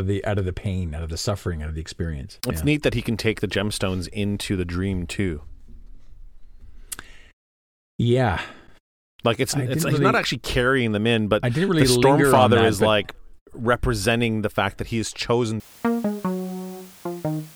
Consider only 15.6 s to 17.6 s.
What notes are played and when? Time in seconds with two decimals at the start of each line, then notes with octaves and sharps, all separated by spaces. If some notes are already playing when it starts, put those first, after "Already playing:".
15.85 A#3
16.04 G#3
16.25 F#3
17.05 F3
17.25 D#3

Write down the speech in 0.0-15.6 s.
of the out of the pain, out of the suffering, out of the experience. It's Yeah. neat that he can take the gemstones into the dream too. Yeah. Like it's, it's didn't he's not actually carrying them in, but I didn't really the Stormfather that, is like representing the fact that he has chosen